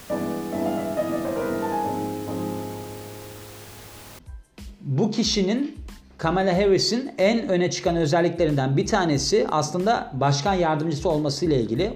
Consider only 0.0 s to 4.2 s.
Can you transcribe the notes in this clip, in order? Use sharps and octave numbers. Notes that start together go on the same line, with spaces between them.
G2 E3 G#3 B3 E4 D5
G2 E3 G#3 B3 E4 E5
F5
E5
G2 E3 G#3 B3 E4 D#5
D5
C5
A#4
G2 E3 G#3 B3 E4 B4
A5
G#5
G#2 F3 G#3 C4 D#4
G#2 F3 G#3 C4 D#4